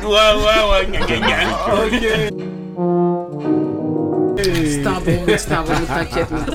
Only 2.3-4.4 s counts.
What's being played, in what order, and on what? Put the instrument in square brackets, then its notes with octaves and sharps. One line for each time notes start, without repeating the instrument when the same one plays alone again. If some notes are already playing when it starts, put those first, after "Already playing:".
Already playing: [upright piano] D#3 F#3
[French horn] F3
D3
[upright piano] D#4 F#4
[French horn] D#3 [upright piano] B3 D#4
[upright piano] D4 F4
D#4 F#4